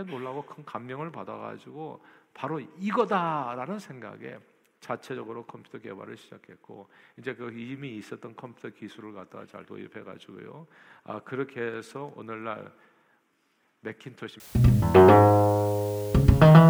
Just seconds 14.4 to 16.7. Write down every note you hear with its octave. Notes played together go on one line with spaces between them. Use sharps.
B2
F#2
G#2
E2
F#2
G#2
C#3
C#3
D#3
E3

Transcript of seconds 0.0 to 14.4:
놀라고 큰 감명을 받아가지고 바로 이거다라는 생각에 자체적으로 컴퓨터 개발을 시작했고 이제 그 이미 있었던 컴퓨터 기술을 갖다가 잘 도입해가지고요. 아 그렇게 해서 오늘날 맥킨토시